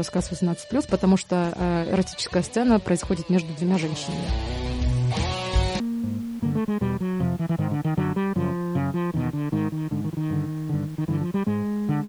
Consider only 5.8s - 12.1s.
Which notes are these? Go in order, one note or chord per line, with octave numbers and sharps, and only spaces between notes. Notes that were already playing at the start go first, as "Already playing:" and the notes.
Already playing: A#3
G#2
G2 D3 A#3
A3
G#3
E2 B2 G3
F#3
F2 C3 F3
E3
E3
G#2 D#3
D3
D#3
F#2 D3 F#3
G3
F#2 C#3 F3
F#2 C#3
F3
E2 B2 D#3
D3
G#2 D#3
D#3
G#2 D3
D#3
E3
D#3
G2 D3
G2 D3
D#3
G2 D3 E3
F3
G3
G#2 G#3
D3